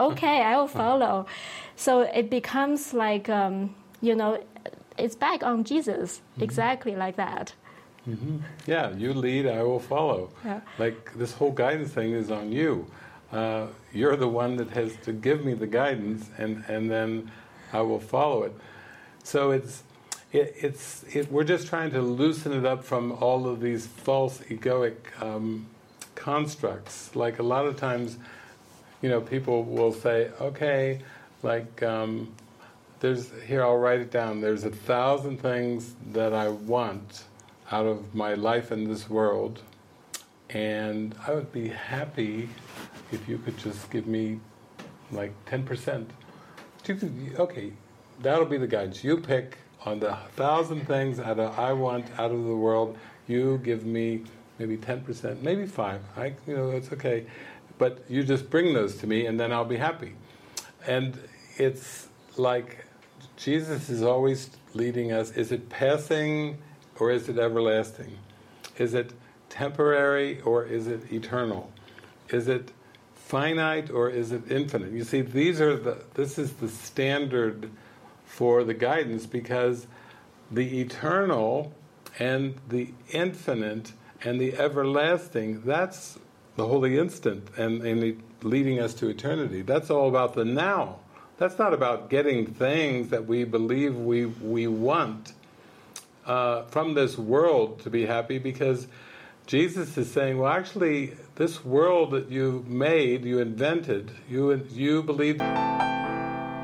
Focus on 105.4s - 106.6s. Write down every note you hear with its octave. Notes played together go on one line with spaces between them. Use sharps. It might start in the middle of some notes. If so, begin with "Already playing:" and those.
Already playing: C3 E3 A3 G5
A5
G5
C3 E3 A3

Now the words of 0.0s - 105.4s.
okay, I will follow. So it becomes like, um, you know, it's back on Jesus, mm-hmm. exactly like that. Mm-hmm. Yeah, you lead, I will follow. Yeah. Like this whole guidance thing is on you. Uh, you're the one that has to give me the guidance, and, and then I will follow it. So it's it, it's it, we're just trying to loosen it up from all of these false egoic um, constructs. Like a lot of times, you know, people will say, "Okay, like um, there's here I'll write it down. There's a thousand things that I want out of my life in this world, and I would be happy if you could just give me like ten percent. Okay, that'll be the guidance. You pick on the thousand things that I want out of the world. You give me maybe ten percent, maybe five. I, you know, it's okay, but you just bring those to me, and then I'll be happy. And it's like Jesus is always leading us. Is it passing or is it everlasting? Is it temporary or is it eternal? Is it finite or is it infinite? You see, these are the. This is the standard for the guidance because the eternal and the infinite and the everlasting. That's the holy instant and, and leading us to eternity. That's all about the now. That's not about getting things that we believe we we want uh, from this world to be happy because Jesus is saying, well, actually, this world that you made, you invented, you you believed